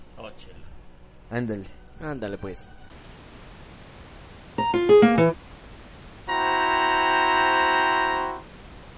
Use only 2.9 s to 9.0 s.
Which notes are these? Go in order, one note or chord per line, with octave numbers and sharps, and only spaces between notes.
A#5
F4
G#4
A#3
E3
C4 E4 F#4 C5 G5 A#5